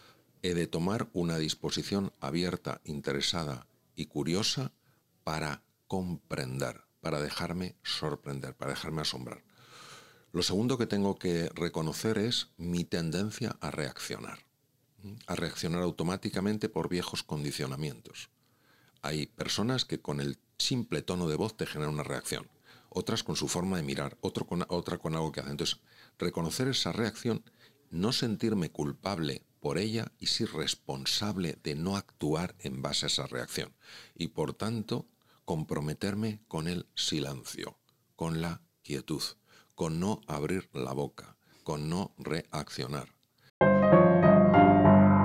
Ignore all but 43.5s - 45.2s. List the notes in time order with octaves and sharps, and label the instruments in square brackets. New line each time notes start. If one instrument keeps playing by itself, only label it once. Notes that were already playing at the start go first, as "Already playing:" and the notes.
[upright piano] G1 C5
D#5
F3 C#5
G1 D#5
G2 F5
G1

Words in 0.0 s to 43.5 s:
He de tomar una disposición abierta, interesada y curiosa para comprender, para dejarme sorprender, para dejarme asombrar. Lo segundo que tengo que reconocer es mi tendencia a reaccionar, a reaccionar automáticamente por viejos condicionamientos. Hay personas que con el simple tono de voz te genera una reacción. Otras con su forma de mirar, otro con, otra con algo que hace. Entonces, reconocer esa reacción, no sentirme culpable por ella y ser responsable de no actuar en base a esa reacción. Y por tanto, comprometerme con el silencio, con la quietud, con no abrir la boca, con no reaccionar.